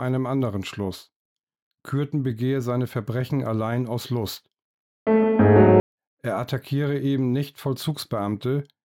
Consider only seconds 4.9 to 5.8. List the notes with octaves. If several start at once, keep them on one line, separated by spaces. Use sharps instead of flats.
A3
A3
G#2
F#3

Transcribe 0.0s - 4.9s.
einem anderen Schluss. Kürten begehe seine Verbrechen allein aus Lust.